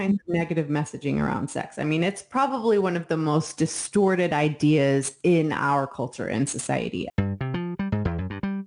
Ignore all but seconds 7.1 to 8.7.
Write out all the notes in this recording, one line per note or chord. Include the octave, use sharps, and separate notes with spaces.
G2
C3
F3
G3
G#2
E2
F#2
G2
G3